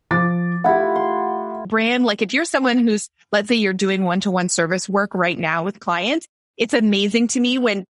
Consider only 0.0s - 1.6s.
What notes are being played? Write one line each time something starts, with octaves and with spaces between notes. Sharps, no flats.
F3 D6 A6
A3 E4 F4 G4 F#5
C6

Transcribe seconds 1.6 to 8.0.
brand. Like if you're someone who's, let's say you're doing one-to-one service work right now with clients, it's amazing to me when